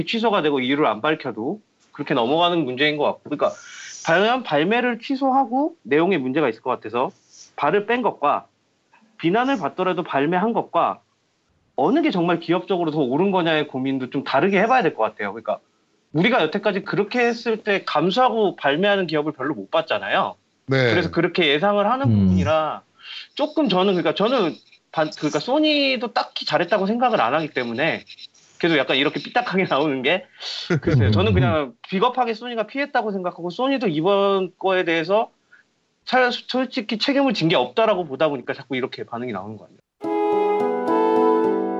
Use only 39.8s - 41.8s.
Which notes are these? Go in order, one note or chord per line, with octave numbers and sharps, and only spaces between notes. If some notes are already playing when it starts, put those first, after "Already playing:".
E4 G#4
G3
B3
E4 A4
B3
G3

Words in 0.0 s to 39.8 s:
취소가 되고 이유를 안 밝혀도 그렇게 넘어가는 문제인 것 같고, 그러니까 과연 발매를 취소하고 내용에 문제가 있을 것 같아서 발을 뺀 것과 비난을 받더라도 발매한 것과 어느 게 정말 기업적으로 더 옳은 거냐의 고민도 좀 다르게 해봐야 될 것 같아요. 그러니까 우리가 여태까지 그렇게 했을 때 감수하고 발매하는 기업을 별로 못 봤잖아요. 네. 그래서 그렇게 예상을 하는 음. 부분이라 조금 저는 그러니까 저는 반, 그러니까 소니도 딱히 잘했다고 생각을 안 하기 때문에 계속 약간 이렇게 삐딱하게 나오는 게 글쎄요. 저는 그냥 비겁하게 소니가 피했다고 생각하고 소니도 이번 거에 대해서 차- 솔직히 책임을 진 게 없다라고 보다 보니까 자꾸 이렇게 반응이 나오는 거 아니에요.